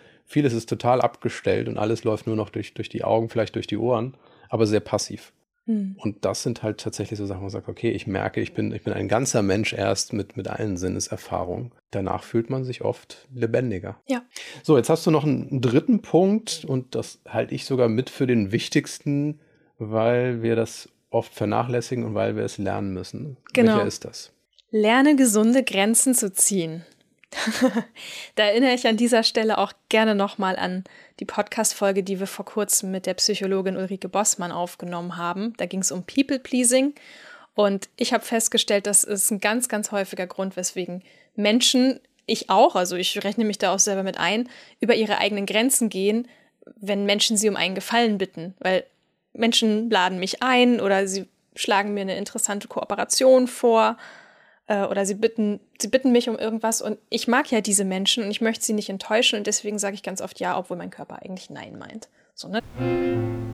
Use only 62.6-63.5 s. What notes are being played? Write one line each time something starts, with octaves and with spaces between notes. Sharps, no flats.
B2 C4 F4
A2